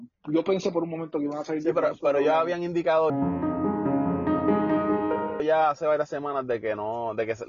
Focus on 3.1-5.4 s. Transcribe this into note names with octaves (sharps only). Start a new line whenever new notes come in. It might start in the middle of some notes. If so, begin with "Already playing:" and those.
Already playing: C#3
F2
D#4
G#3
C#3
F2
D#4
G#3
D#4
G#3
A#4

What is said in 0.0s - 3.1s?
Yo pensé por un momento que iban a salir de pero, pero ya habían indicado